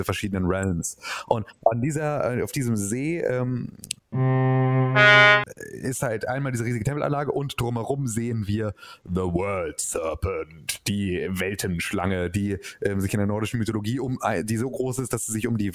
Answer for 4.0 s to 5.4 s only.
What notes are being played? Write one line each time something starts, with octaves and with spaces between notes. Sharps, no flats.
C3
G#3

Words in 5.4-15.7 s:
ist halt einmal diese riesige Tempelanlage und drumherum sehen wir The World Serpent, die Weltenschlange, die sich in der nordischen Mythologie um, die so groß ist, dass sie sich um die